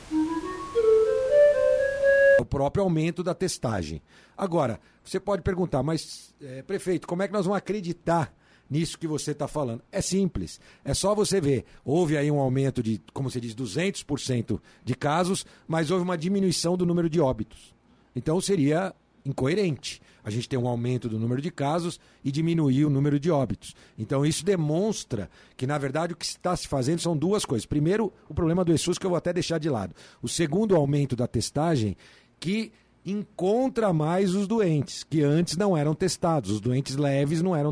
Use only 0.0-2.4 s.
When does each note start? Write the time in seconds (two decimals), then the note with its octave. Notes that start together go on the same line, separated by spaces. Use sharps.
0.10 D#4
0.26 E4
0.42 F#4
0.74 A#4
0.81 A4
1.05 C5
1.29 D5
1.53 C5
1.77 C#5
2.00 C#5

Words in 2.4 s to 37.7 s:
o próprio aumento da testagem. Agora, você pode perguntar, mas, é, prefeito, como é que nós vamos acreditar nisso que você está falando? É simples. É só você ver. Houve aí um aumento de, como se diz, 200% de casos, mas houve uma diminuição do número de óbitos. Então seria incoerente. A gente tem um aumento do número de casos e diminuir o número de óbitos. Então isso demonstra que, na verdade, o que está se fazendo são duas coisas. Primeiro, o problema do ESUS, que eu vou até deixar de lado. O segundo, o aumento da testagem, que encontra mais os doentes, que antes não eram testados. Os doentes leves não eram